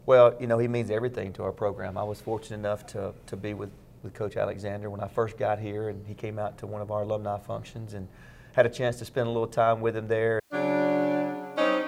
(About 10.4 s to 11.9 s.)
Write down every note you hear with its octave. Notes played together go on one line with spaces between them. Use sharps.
C#3 F#3 D4
G3 C4 C#4 D#4